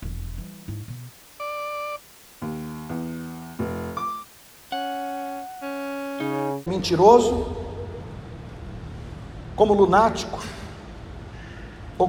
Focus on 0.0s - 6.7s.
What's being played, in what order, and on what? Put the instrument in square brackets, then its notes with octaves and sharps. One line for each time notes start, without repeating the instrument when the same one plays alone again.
[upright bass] E1 F2
E3 G3
G#2 E4
B2
[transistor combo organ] D5
[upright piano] D#2
E2
F1
D6
[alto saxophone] C#4 [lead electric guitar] F#5
[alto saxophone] C#4
[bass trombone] C#3 [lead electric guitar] D#4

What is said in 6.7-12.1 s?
mentiroso, como lunático, ou